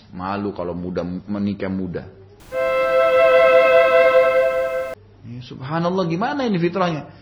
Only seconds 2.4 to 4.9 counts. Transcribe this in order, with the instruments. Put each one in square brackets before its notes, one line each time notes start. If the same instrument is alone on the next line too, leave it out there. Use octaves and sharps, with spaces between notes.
[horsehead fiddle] C5 E5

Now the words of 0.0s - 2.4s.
Malu kalau muda menikah muda.